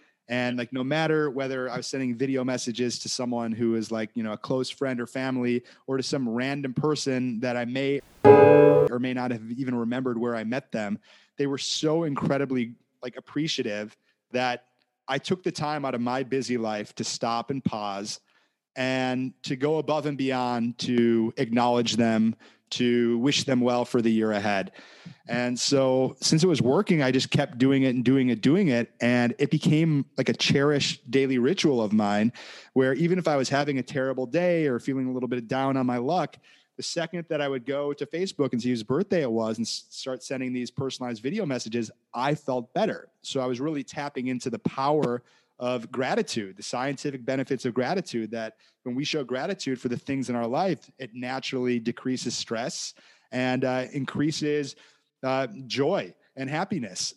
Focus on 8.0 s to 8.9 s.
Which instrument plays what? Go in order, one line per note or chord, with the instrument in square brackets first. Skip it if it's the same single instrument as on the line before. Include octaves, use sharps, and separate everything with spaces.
[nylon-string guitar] D3 [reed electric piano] G#4 B4